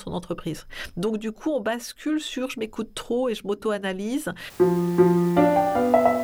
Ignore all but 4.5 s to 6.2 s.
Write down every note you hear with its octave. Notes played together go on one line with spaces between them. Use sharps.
F3
F3
D4 F5
G5
B3 F5
E5
E5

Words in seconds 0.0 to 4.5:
son entreprise. Donc du coup, on bascule sur je m'écoute trop et je m'auto-analyse.